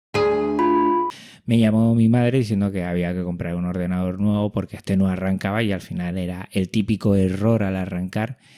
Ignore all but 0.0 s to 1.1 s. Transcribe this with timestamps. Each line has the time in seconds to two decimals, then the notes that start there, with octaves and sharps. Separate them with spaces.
0.14 D2 G#4
0.59 F4 B5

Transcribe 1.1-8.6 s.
me llamó mi madre diciendo que había que comprar un ordenador nuevo porque este no arrancaba y al final era el típico error al arrancar